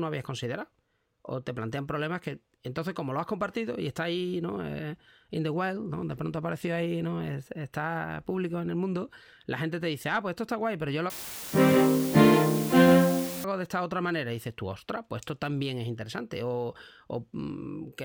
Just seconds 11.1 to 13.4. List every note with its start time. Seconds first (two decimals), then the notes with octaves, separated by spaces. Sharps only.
11.55 D#3 G3 C4
12.13 D#3 A3 D4 F4
12.71 F3 C4 F4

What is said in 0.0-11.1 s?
no habías considerado o te plantean problemas que entonces como lo has compartido y está ahí, ¿no? Eh, in the wild, ¿no? De pronto apareció ahí, ¿no? está público en el mundo, la gente te dice, ah, pues esto está guay, pero yo lo